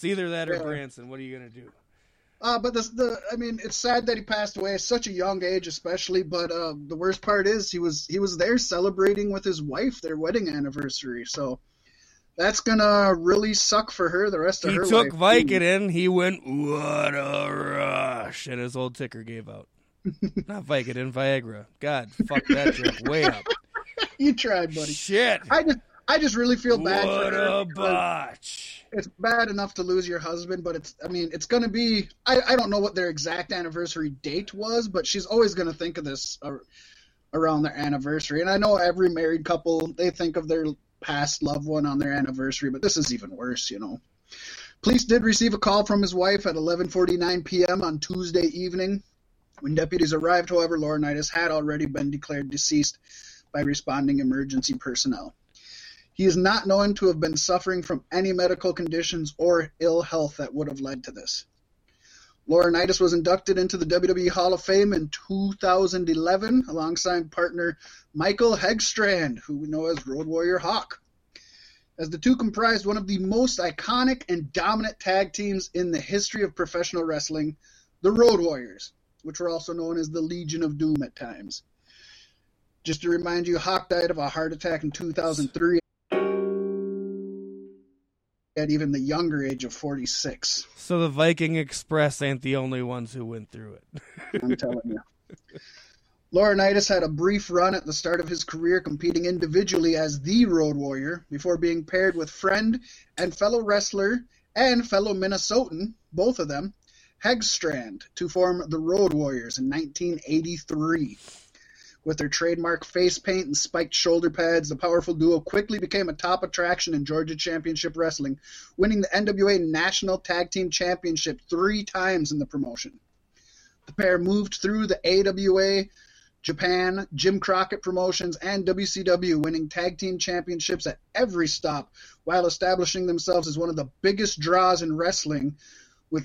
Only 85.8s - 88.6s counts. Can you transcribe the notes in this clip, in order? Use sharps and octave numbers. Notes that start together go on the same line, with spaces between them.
G3 C#4 F#4 G4 A#4 D#5